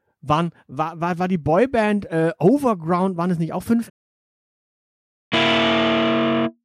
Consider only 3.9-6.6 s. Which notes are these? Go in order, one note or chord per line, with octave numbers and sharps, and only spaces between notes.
A#3 E4